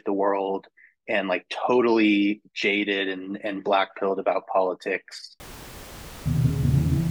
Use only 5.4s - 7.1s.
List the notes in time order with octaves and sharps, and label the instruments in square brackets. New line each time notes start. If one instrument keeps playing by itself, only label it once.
[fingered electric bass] D#2 B2
C#3
D#1 E2 A#2
C#3 E3
E2 E3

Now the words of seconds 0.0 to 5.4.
at the world and like totally jaded and and black pilled about politics.